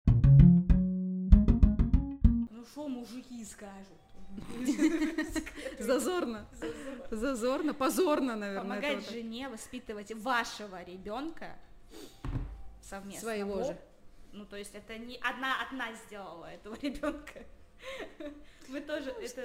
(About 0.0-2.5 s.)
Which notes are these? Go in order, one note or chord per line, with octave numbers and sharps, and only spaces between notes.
A#2
C#3
F3
F#3
G#3
A#3
G#3
A#3
C#4
A#3